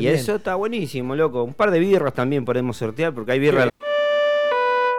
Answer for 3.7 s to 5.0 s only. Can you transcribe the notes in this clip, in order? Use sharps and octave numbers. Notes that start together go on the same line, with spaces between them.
D5
B4